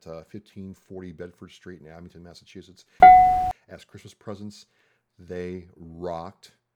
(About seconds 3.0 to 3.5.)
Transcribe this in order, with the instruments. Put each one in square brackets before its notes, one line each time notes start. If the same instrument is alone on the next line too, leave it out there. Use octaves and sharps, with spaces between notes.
[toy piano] F#5